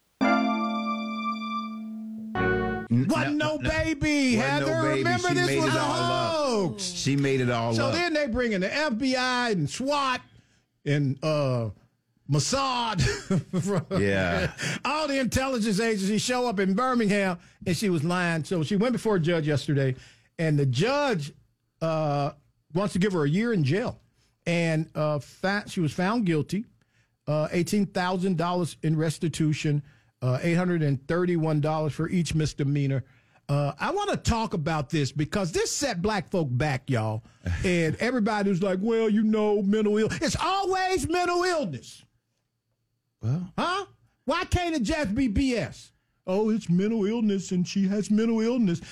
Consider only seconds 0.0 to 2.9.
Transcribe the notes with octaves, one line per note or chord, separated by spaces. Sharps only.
A3 C4 D4 E4 D5 F5 D6
A1 F#2 A2 F#4